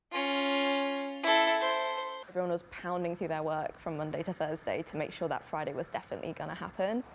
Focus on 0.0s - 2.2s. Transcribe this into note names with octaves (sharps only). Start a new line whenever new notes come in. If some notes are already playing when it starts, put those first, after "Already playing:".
C#4 F4
E4 A4
C5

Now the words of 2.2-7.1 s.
Everyone was pounding through their work from Monday to Thursday to make sure that Friday was definitely going to happen.